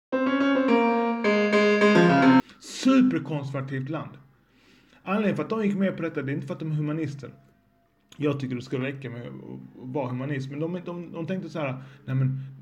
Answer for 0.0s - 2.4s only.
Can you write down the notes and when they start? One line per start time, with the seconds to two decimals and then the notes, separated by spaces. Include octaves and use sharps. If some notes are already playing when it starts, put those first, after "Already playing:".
0.12 C4
0.26 C#4
0.40 C#4
0.55 C4
0.68 A#3
1.24 G#3
1.53 G#3
1.81 G#3
1.95 F3
2.09 C#3
2.22 C3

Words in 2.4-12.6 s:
superkonservativt land. Anledningen för att de gick med på detta, det är inte för att de är humanister. Jag tycker det ska räcka med att vara humanist. Men de, de, de tänkte så här, nej men